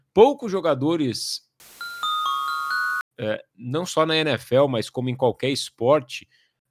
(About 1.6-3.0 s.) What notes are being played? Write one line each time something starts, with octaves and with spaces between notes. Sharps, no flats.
F6
D#6
C#6
F6
F#6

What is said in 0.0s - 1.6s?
Poucos jogadores,